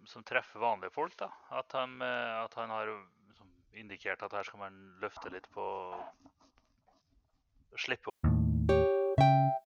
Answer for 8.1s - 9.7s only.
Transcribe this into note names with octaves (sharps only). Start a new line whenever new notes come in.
D#2 A2
G4 C#5
C#3 E5 G5